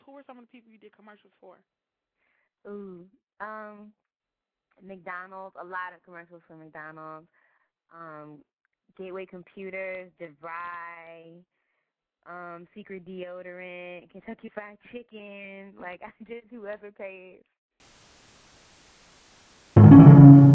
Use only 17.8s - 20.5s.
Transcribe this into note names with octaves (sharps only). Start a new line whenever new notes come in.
G#2
D#3
C#4
E3
C#3